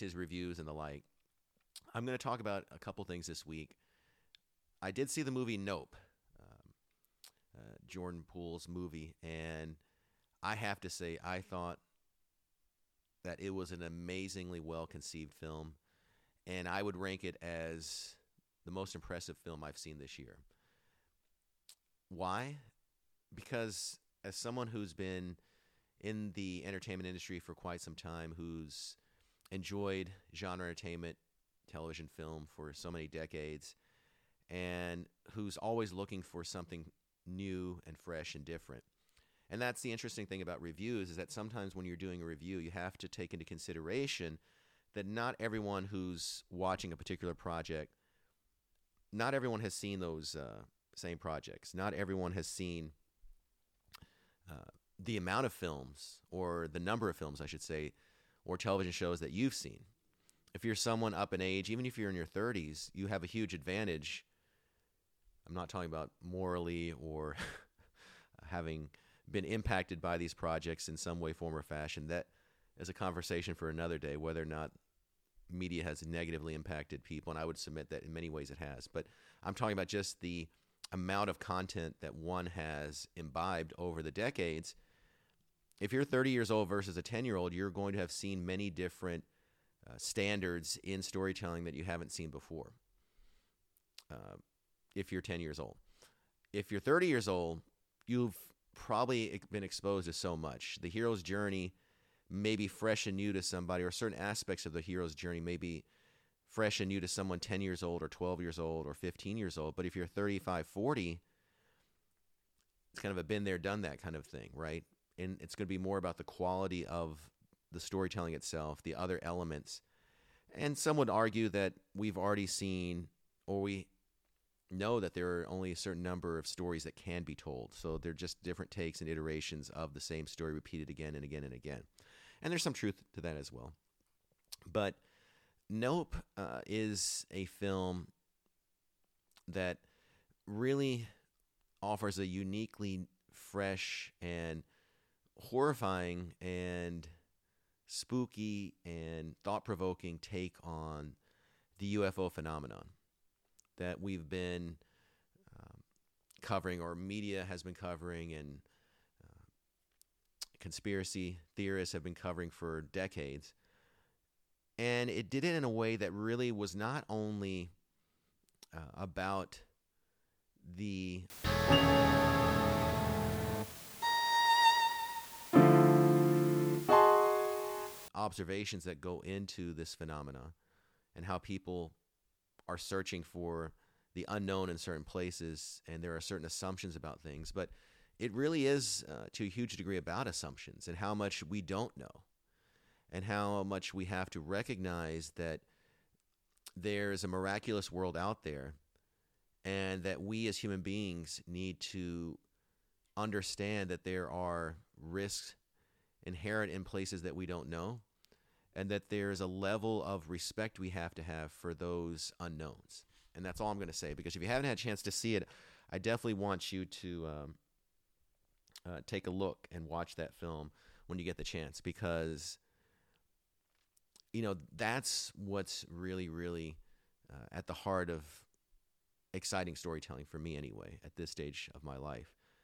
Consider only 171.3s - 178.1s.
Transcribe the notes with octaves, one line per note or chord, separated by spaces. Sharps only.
E1 G#2 A3 G#4 A4 C#5
D#1 C#4 F7
A#5
D3 F3 A3 E4 F4
F#4 G#4 D#5 G#5 A5 C6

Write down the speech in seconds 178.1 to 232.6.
observations that go into this phenomena and how people are searching for the unknown in certain places and there are certain assumptions about things but it really is uh, to a huge degree about assumptions and how much we don't know and how much we have to recognize that there's a miraculous world out there and that we as human beings need to understand that there are risks inherent in places that we don't know and that there's a level of respect we have to have for those unknowns and that's all i'm going to say because if you haven't had a chance to see it i definitely want you to um, uh, take a look and watch that film when you get the chance because you know that's what's really really uh, at the heart of exciting storytelling for me anyway at this stage of my life.